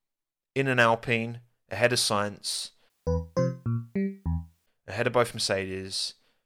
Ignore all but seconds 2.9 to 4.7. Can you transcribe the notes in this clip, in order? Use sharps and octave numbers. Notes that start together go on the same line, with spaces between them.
E2 B4
C3 F3 C5
A#2
G3
E2